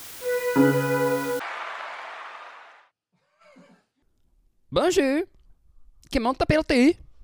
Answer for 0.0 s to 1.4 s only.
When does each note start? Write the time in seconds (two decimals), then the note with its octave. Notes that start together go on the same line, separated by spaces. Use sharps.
0.20 B4
0.56 C#3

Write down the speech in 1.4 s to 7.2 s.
Bonjour. Comment t'appelles-tu?